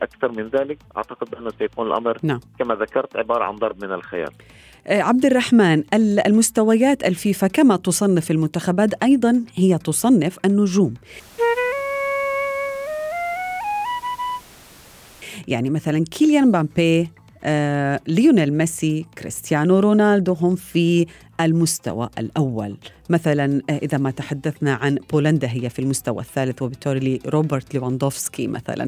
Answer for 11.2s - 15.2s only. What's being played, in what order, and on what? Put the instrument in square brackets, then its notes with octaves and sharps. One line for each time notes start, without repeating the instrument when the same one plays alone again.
[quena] A#4
B4
C#5
D#5
F5
F#5
A#5
G#5
B5
B5
B5